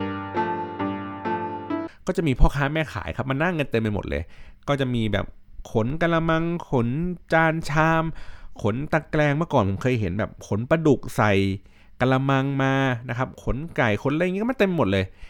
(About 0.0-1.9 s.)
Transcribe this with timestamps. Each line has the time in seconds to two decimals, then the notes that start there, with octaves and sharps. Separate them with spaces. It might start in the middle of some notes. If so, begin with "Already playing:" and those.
Already playing: G2 A#4
0.34 F3 A3
0.79 G2
1.25 F3 A3
1.70 E4